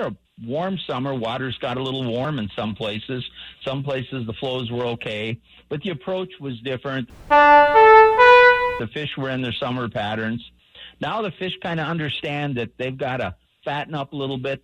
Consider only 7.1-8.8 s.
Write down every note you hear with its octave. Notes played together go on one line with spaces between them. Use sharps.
D4
A4
B4